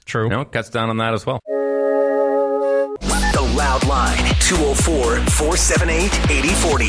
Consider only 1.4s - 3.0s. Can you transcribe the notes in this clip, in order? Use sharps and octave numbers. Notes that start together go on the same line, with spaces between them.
C#4 G#4 C#5 D#5
C#5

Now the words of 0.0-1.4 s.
True. You know, it cuts down on that as well.